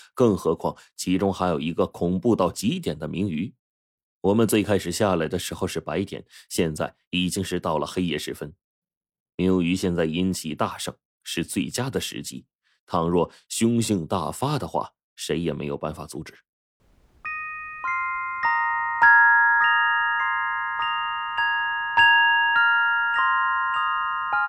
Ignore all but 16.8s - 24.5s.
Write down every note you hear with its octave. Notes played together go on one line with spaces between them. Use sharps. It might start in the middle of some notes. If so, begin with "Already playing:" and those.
D#6 A#6 D#7
C6 F6 C7
A#5 D#6 A#6
A#5 F6 G#6
D#6 A#6 F7
C6 D#6 C7
A#5 D#6 A#6 F7
A#5 G#6 F7
A#5 G#6 F7
F6 A#6 F7
C6 D#6 A#6 F7
D#6 G#6 F7
G#5 F6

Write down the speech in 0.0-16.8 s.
更何况其中还有一个恐怖到极点的明鱼。我们最开始下来的时候是白天，现在已经是到了黑夜时分。明鱼现在阴气大盛是最佳的时机。倘若凶性大发的话，谁也没有办法阻止。